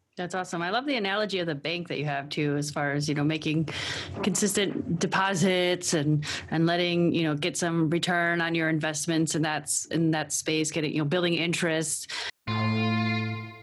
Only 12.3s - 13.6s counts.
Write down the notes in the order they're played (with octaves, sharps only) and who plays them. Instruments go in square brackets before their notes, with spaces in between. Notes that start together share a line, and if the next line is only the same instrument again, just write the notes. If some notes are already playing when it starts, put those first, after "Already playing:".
[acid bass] A2 [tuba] A3 [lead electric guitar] F4